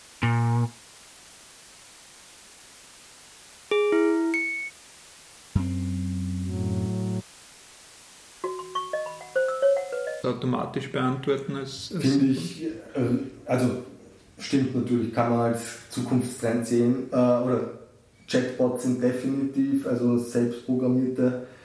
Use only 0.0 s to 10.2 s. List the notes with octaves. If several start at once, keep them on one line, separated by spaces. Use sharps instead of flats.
A#2
G#4
E4
C#7
F#2 C4
A2 F#3
F#4
C6
C#6
D#5
B5
F#5
C5
E6
C#5
F#5
B4
D#5